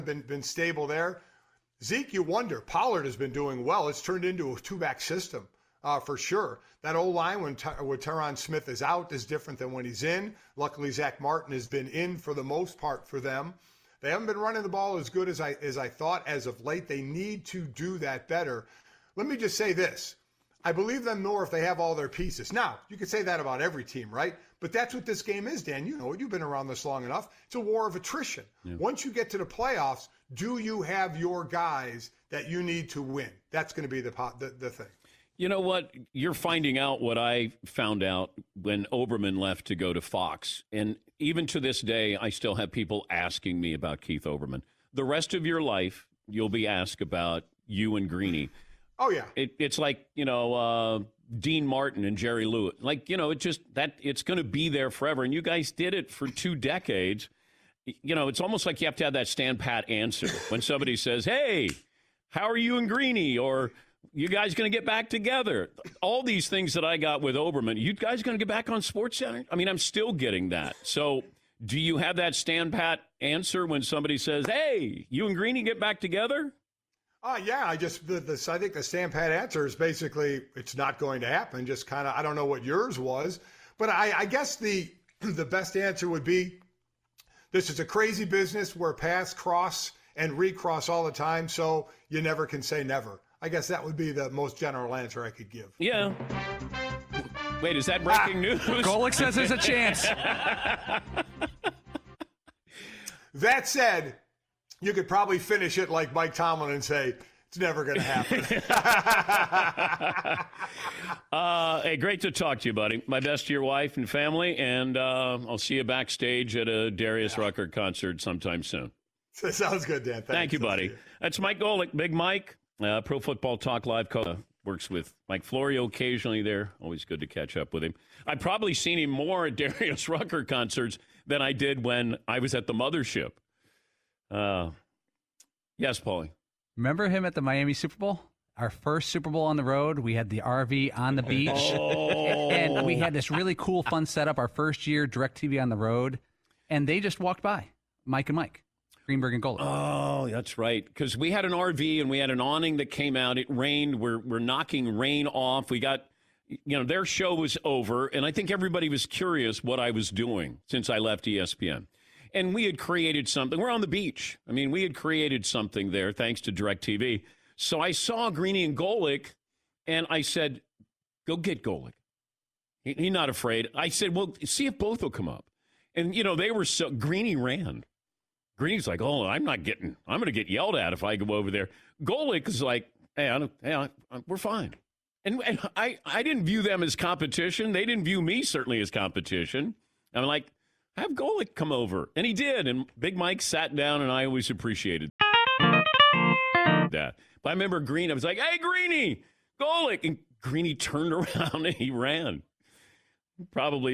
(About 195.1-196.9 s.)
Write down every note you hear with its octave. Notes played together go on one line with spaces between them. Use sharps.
G#4
A#4
C5
D3 F3 A#3 D5
D#5
D#5
C5
D5
D3 F3 A#3 C5
F4
D3 F3 A#3 D#4